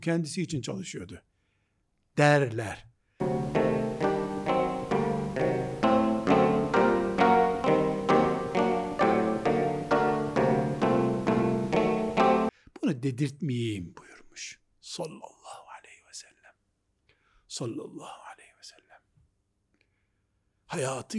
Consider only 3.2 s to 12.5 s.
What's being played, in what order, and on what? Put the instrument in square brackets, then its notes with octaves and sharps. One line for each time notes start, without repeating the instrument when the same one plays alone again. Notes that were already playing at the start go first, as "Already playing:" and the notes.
Already playing: [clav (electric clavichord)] D2 C3 F#3
C3 D#3 A3
D#3 G3 D4 G4
D#3 F#3 C4
D2 D3 G3 A#3
C3 D#3 F#3
A2 A3 C4
F#2 D3 F#3 A3 C4
A#2 G3 C4 G4 A#4
F#2 F#3 A#3 F#4 A#4
D#3 G3 C4
D#2 D#3 F#3 C4 G4
F#3 A#3 D4
A2 F#3 C4 G4 D5
D3 F#3 A#3 D#4
D3 A3 D4 F#4 A#4
D2 C3 F#3 A#3
C2 A#2 A3 C4
C2 A#2 A3
D#3 F#3 A3
F#3 A3 C4 G4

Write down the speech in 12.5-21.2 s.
Bunu dedirtmeyeyim buyurmuş. Sallallahu aleyhi ve sellem. Sallallahu aleyhi ve sellem. Hayatı